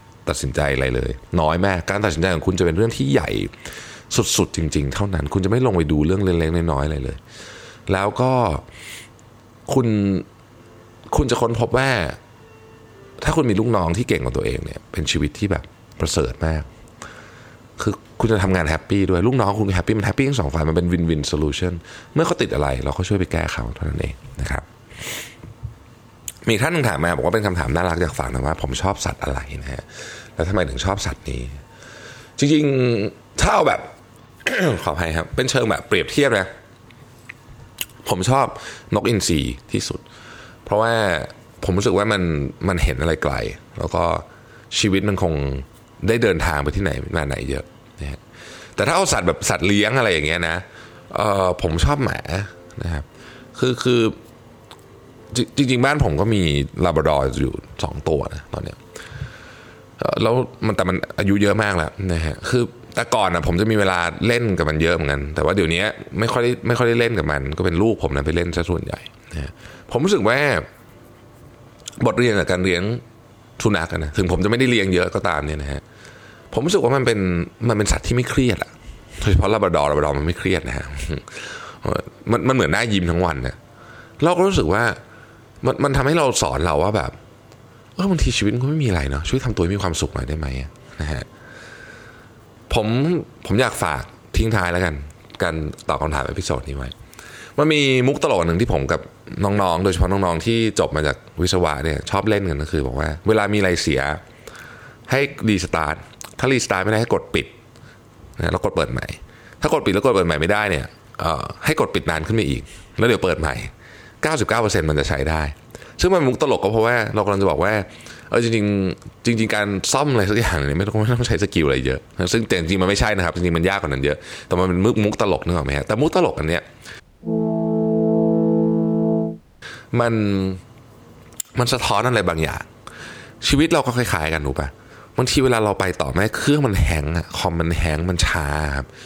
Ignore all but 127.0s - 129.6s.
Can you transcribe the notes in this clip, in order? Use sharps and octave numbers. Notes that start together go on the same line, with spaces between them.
E3 A3